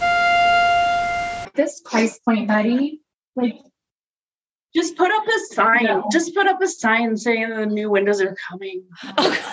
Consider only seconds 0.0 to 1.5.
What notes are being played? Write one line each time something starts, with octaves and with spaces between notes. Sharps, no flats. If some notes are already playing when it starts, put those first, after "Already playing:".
Already playing: F5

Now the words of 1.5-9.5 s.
at this price point, buddy. Like, just put up a sign. No. Just put up a sign saying the new windows are coming.